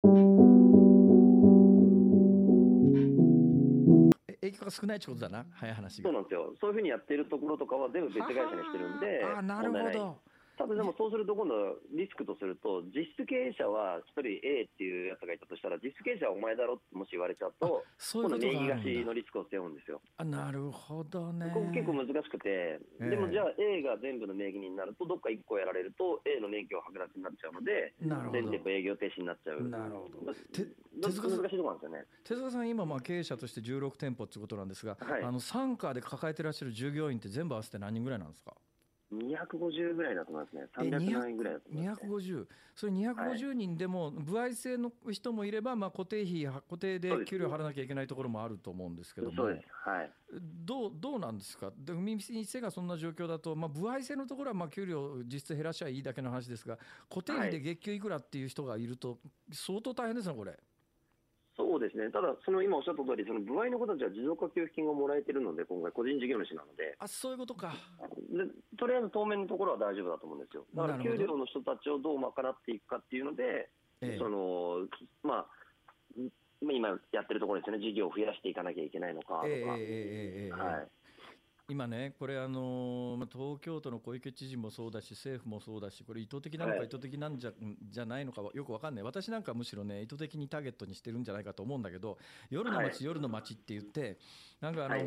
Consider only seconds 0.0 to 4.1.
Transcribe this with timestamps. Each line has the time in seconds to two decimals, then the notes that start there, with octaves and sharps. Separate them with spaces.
0.04 G3
0.38 B3 F#4
0.73 G3
1.08 B3 F#4
1.43 G3
1.78 B3 F#4
2.12 G3
2.47 B3 F#4
2.82 C#3
3.17 E3 B3 E4
3.52 C#3
3.86 E3 B3 E4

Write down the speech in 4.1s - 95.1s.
影響が少ないってことだな、早い話そうなんですよ、そういうふうにやってるところとかは、全部別会社にしてるんで、あなるほど。ただでもそうすると、今度、リスクとすると、実質経営者は1人 A っていうやつがいたとしたら、実質経営者はお前だろってもし言われちゃうと、今度、名義貸しのリスクを背負うんですよ。あなるほどね。ここ結構難しくて、えー、でもじゃあ A が全部の名義になると、どっか1個やられると、A の免許は剥奪になっちゃうので、全店舗営業停止になっちゃう。なるほど。手塚さん難しいところなんですよね？手塚さん、今、経営者として16店舗っていうことなんですが、はい、あの傘下で抱えてらっしゃる従業員って全部合わせて何人ぐらいなんですか？250ぐらいだと思いますね、300万円ぐらいだと思います、ね、250、それ250人でも、歩合制の人もいれば、まあ、固定費、固定で給料払わなきゃいけないところもあると思うんですけども、はい、どうどうなんですか、で店がそんな状況だと、まあ、歩合制のところはまあ給料実質減らしゃいいだけの話ですが、固定費で月給いくらっていう人がいると、相当大変ですね、これ。そうですね、ただ、その今おっしゃった通り、その部合の子たちは持続化給付金をもらえてるので、今回、個人事業主なので、あそういうことか。でとりあえず当面のところは大丈夫だと思うんですよ、だから給料の人たちをどう賄っていくかっていうので、そのまあ、今やってるところですね、事業を増やしていかなきゃいけないのかとか。えー、えー、はい。今ね、これ、あのまあ東京都の小池知事もそうだし、政府もそうだし、これ、意図的なのかはい。意図的なんじゃ,、じゃないのかはよくわかんない、私なんかむしろね、意図的にターゲットにしてるんじゃないかと思うんだけど、夜の街、はい。夜の街って言って、なんかあの、はい。